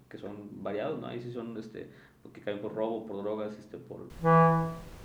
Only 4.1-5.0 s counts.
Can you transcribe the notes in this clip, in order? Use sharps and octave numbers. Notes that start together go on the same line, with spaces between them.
E3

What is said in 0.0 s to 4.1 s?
que son variados, ¿no? Ahí sí son este, que caen por robo, por drogas, este, por,